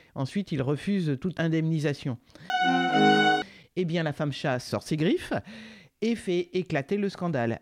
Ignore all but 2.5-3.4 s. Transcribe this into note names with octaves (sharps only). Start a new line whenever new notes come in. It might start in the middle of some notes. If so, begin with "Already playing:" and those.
Already playing: F#5
F3 C4
D#3 G#3 C4 F#5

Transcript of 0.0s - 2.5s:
ensuite il refuse toute indemnisation.